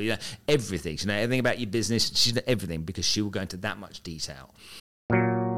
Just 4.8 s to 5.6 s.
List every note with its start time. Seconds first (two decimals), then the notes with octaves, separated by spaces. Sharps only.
5.10 A#2 F#3